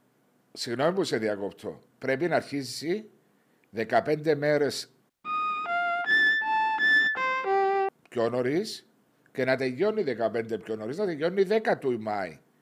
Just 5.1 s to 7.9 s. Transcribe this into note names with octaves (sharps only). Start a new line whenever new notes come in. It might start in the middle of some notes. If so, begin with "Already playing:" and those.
D#6
F5
A6
A5
A6
C5
G4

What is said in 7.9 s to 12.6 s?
πιο νωρίς και να τελειώνει 15 πιο νωρίς, να τελειώνει 10 του Μάη